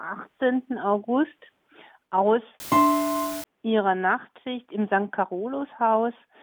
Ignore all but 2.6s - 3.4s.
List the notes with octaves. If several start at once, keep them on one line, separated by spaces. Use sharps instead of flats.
D4 E5 C6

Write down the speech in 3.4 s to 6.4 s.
ihrer Nachtschicht im St. Carolus Haus